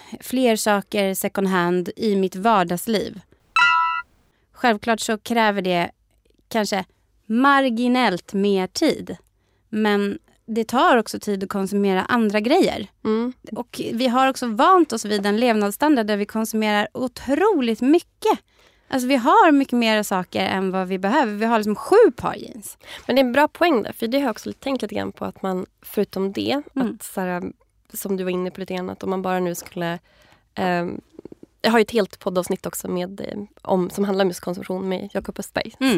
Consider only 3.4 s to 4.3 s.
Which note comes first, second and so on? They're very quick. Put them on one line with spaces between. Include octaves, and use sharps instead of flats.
E6 B5 F6